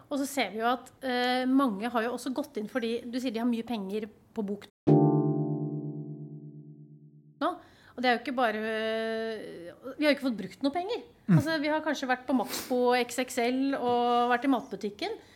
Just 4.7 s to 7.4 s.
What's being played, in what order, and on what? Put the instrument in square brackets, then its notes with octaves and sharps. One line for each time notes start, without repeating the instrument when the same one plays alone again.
[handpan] D3 D#3 A3 D4 F4 G4